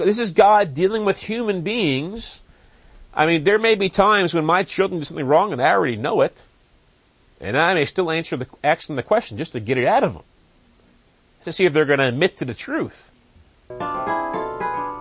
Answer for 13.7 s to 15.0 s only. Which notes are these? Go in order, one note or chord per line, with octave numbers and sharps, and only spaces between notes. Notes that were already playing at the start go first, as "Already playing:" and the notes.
Already playing: B2
D4 F4
A3 C4
E4 G#4
B2 F4 A4
G#4 B4
B3 D4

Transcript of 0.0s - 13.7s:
This is God dealing with human beings. I mean, there may be times when my children do something wrong and I already know it. And I may still answer the, ask them the question just to get it out of them. To see if they're going to admit to the truth.